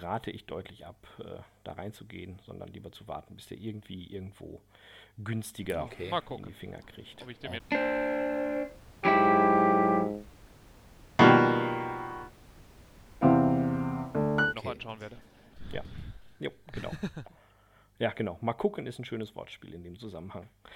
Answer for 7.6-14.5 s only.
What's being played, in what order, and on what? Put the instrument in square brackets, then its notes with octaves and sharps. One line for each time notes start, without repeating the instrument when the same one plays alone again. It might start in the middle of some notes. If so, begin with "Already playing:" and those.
[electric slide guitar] D4 C5
[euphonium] G#2 [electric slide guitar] F#3 E4 E5 [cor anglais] G4
[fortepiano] B2 D#3 F3 G3 A#3
E2 C3 C4 F5
D2
F#6